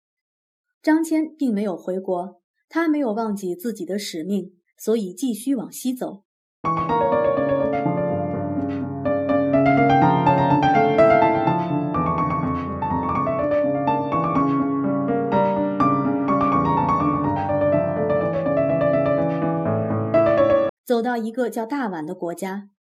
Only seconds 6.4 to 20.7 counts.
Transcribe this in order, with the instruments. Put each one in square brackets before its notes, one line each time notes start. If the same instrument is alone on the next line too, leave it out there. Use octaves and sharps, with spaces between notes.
[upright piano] E3 C#6
C#6
A#3 A#5
C#5
A#3 D5
C#5
C#3 D5
C#5
A3 D5
F5
F3
D5
G2
G2
C#3
C#3
C#3 D5
C#3 D5
C#3 E5
F5
A#3 F5
G5
F3 A#5
C#4 A5
A#5
D3 A5
G5
A3 F5
E4 E5
F5
E4 A5
G5
F3 A5
D3
E2 D6
C#6
D3 C#6
C#6
F2
G3
A5
F2 A#5
C#6
D6
F2 C#6
E5
D4 D5
D5
C#3
F5
A#3 A5
E3 C#6
D6
C#3 C#6
C#3
G3
A#3
G3 A#5
D4
C#3 D6
C#3
G3 C#6
D6
E2 C#6
A#5
E2 A5
C#6
D3 D6
C#6
G2 A#5
G5
D3 D5
D5
F3 E5
A3 D5
D5
E3 D5
C#5
C#3 D5
E5
E3 E5
D5
C#3 E5
D5
E3
E3
A2
A2
E4 E5
D5
E4 C#5
C#5